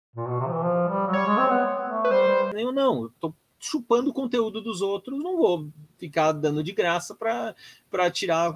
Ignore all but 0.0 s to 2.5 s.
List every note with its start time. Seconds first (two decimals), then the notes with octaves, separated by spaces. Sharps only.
0.16 A#2
0.29 B2
0.40 C3
0.47 F3
0.53 E3
0.65 F3
0.89 G3
1.07 F#3
1.13 G3 C#5
1.26 G#3
1.38 C4
1.50 B3
1.86 A3
2.05 B4
2.11 G3 C5
2.27 G3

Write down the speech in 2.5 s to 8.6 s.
nenhum? Não, eu estou chupando o conteúdo dos outros, não vou ficar dando de graça para tirar